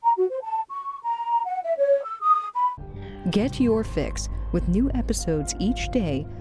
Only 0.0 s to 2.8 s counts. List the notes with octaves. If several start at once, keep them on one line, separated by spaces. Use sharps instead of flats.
A#5
F#4
C5
A5
C#6
A#5
F#5
E5
C#5
E6
D#6
B5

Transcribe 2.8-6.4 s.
Get your fix with new episodes each day.